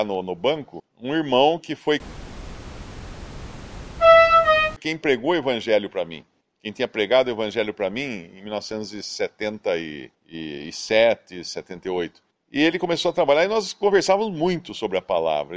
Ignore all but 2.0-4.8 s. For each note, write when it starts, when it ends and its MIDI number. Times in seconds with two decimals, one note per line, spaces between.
4.01 4.38 76
4.44 4.63 75